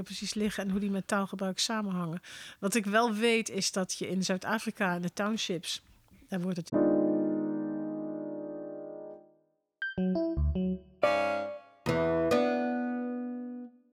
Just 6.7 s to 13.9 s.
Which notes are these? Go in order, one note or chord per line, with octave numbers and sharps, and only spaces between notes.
D#3 G#3 B3 D4 D#4 F4
G6
F#3
E4
D2
F#3
G#2 C#4 D5 F5
E2 E3
B3 D4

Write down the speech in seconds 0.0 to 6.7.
precies liggen en hoe die met taalgebruik samenhangen. Wat ik wel weet is dat je in Zuid-Afrika, in de townships, daar wordt het